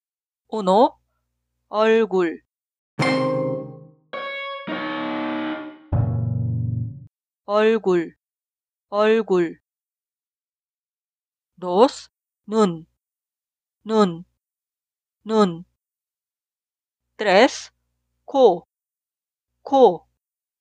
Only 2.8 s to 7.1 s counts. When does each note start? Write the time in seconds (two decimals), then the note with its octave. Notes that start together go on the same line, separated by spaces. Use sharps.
2.99 C#2 C3 D#3 C4 F#4 C6
4.14 C#5
4.69 D#4 C#5
5.92 F#2 A#2 C#3 E3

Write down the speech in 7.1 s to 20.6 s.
얼굴, 얼굴. 2. 눈, 눈, 눈. 3. 코, 코,